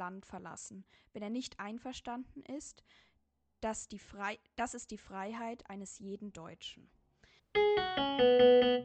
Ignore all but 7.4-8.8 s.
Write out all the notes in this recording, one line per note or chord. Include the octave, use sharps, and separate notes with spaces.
G#4
F#4
C#4
B3
B3
B3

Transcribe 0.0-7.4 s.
Land verlassen. Wenn er nicht einverstanden ist, dass die Frei das ist die Freiheit eines jeden Deutschen.